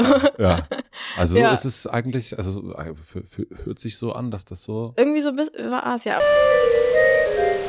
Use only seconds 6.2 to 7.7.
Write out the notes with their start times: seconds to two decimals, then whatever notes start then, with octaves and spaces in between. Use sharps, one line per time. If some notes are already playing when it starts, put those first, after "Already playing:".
Already playing: D5
6.35 C5
6.50 B4
6.61 A#4
6.72 B4
6.83 B4
6.93 C5 D#5
7.04 C#5
7.15 D5
7.26 G#4
7.37 G4 F5